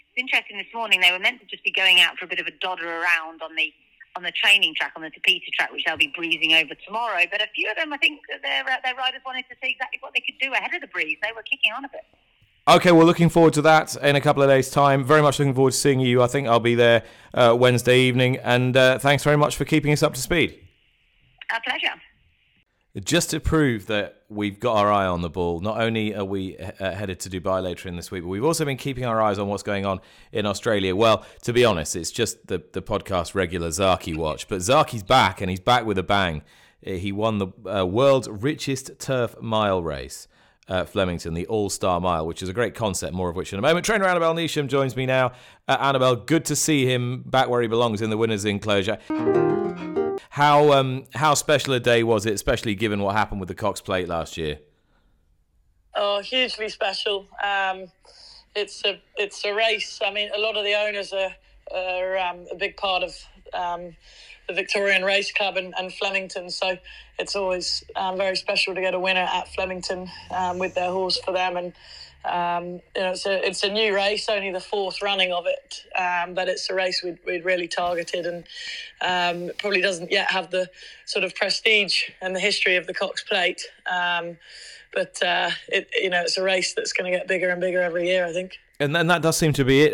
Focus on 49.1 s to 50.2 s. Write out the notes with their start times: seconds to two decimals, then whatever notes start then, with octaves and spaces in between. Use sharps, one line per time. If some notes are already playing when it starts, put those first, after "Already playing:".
Already playing: D#4
49.19 A#2
49.26 G4
49.34 D#3 F4
49.50 G#3
49.64 F3
49.80 D#4
49.96 A#3 G4